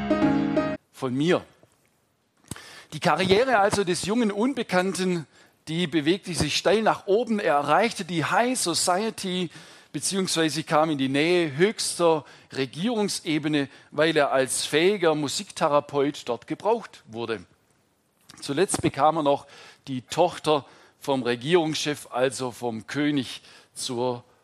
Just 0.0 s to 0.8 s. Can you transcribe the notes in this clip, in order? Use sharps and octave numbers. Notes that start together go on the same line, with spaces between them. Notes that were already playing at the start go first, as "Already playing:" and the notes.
Already playing: C#2
D#4
D#3 C#4
D#4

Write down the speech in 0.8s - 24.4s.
von mir. Die Karriere also des jungen Unbekannten, die bewegte sich steil nach oben. Er erreichte die High Society beziehungsweise kam in die Nähe höchster Regierungsebene, weil er als fähiger Musiktherapeut dort gebraucht wurde. Zuletzt bekam er noch die Tochter vom Regierungschef, also vom König zur